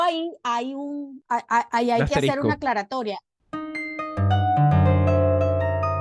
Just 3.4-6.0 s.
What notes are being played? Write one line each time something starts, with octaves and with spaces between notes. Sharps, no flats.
D#4
C7
D#5
G2
F#5
D3
F#2
C5
E5
E5
A#5
D#6